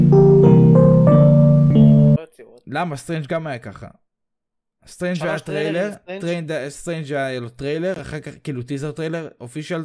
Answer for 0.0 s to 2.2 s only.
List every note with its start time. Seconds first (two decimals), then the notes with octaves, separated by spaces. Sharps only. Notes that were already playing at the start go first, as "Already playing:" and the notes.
Already playing: D3 F3 A#3
0.12 G4
0.43 C3 E3 G3 A#3 A#4
0.75 C5
1.07 D3 F3 A#3 D5
1.70 D3 A3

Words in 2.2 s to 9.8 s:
יוציאו עוד? למה סטרנג' גם היה ככה. סטרנג' היה טריילר, סטרנג'? היה לו טריילר, אחר כך כאילו טיזר טריילר, official